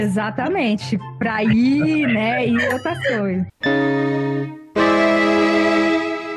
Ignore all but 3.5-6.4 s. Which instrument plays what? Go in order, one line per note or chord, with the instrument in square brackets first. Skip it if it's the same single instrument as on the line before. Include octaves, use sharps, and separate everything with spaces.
[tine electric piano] C#3 A6 [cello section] D#4
[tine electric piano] G#3 C5 D5 [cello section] E4 G#4 E5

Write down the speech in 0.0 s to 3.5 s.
Exatamente. Pra ir, né, e outras coisas.